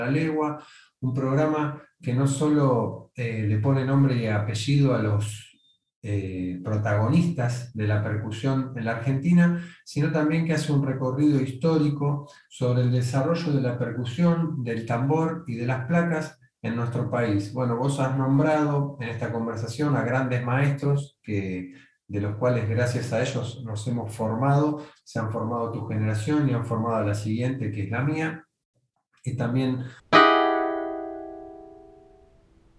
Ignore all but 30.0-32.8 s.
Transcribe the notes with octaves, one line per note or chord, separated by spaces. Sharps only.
E4 G4 G#4 D#5 F#5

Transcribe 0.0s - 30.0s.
la Legua, un programa que no solo eh, le pone nombre y apellido a los eh, protagonistas de la percusión en la Argentina, sino también que hace un recorrido histórico sobre el desarrollo de la percusión, del tambor y de las placas en nuestro país. Bueno, vos has nombrado en esta conversación a grandes maestros que de los cuales gracias a ellos nos hemos formado, se han formado tu generación y han formado la siguiente, que es la mía. Y también